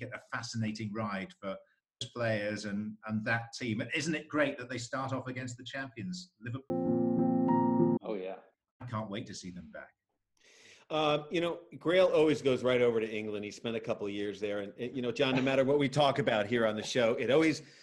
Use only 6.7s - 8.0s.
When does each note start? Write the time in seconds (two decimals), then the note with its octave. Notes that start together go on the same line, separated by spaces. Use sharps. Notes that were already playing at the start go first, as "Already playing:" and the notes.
Already playing: A#2 F3 C4
6.85 A#2
7.17 F3 C4
7.48 A#2 A#5
7.79 F3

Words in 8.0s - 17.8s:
Oh, yeah. I can't wait to see them back. Uh, you know, Grayle always goes right over to England. He spent a couple of years there, and, and you know, Jon. No matter what we talk about here on the show, it always